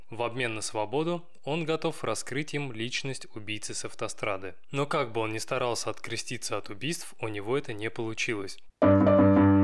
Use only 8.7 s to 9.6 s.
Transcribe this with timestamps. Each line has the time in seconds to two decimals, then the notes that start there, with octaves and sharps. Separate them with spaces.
8.82 G2 D5
9.00 G2
9.06 D5
9.18 G2
9.36 G2